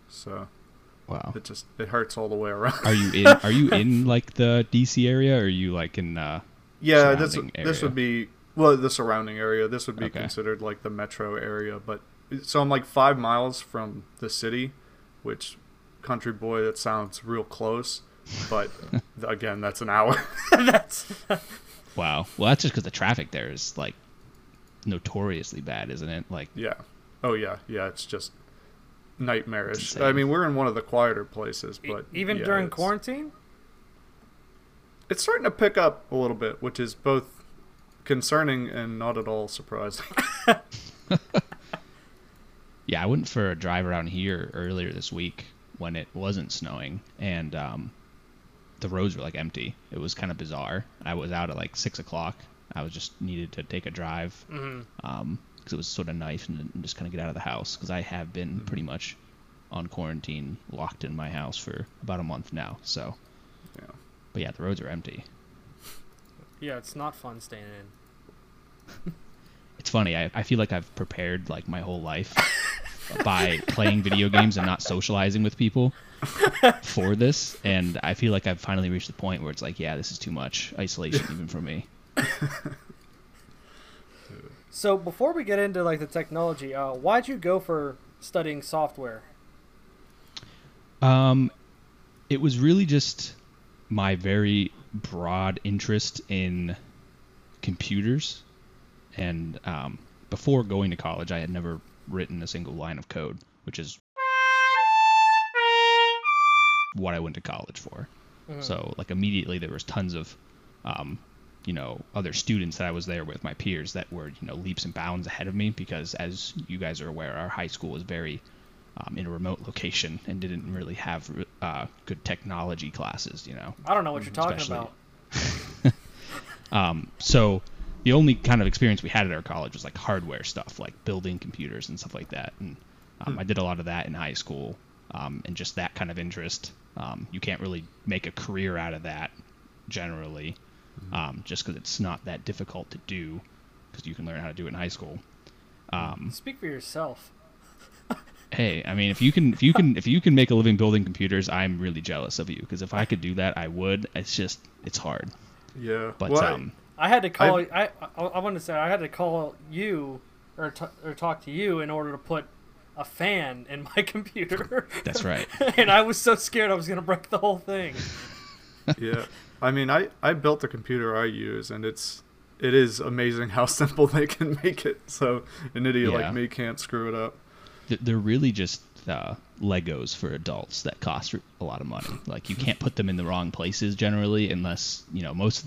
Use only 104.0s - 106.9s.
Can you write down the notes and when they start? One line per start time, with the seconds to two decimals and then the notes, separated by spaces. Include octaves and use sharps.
104.19 C5
104.77 A5
105.56 A#4
106.25 D6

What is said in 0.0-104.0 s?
So wow. it just it hurts all the way around. Are you in? Are you in like the DC area, or are you like in? Uh, yeah, this this would be well the surrounding area. This would be Okay. considered like the metro area, but so I'm like five miles from the city, which country boy that sounds real close, but again that's an hour. That's wow. Well, that's just because the traffic there is like notoriously bad, isn't it? Like, Yeah. Oh yeah, yeah. It's just nightmarish. Insane. I mean, we're in one of the quieter places, e- but even yeah, during it's- quarantine. it's starting to pick up a little bit, which is both concerning and not at all surprising. yeah, I went for a drive around here earlier this week when it wasn't snowing, and um, the roads were like empty. It was kind of bizarre. I was out at like six o'clock. I was just needed to take a drive hmm um, because it was sort of nice and, and just kind of get out of the house because I have been pretty much on quarantine, locked in my house for about a month now. So, yeah. but yeah, the roads are empty. Yeah, it's not fun staying in. It's funny. I, I feel like I've prepared like my whole life by playing video games and not socializing with people for this, and I feel like I've finally reached the point where it's like, yeah, this is too much isolation even for me. So before we get into like the technology, uh, why'd you go for studying software? Um, it was really just my very broad interest in computers, and um, before going to college, I had never written a single line of code, which is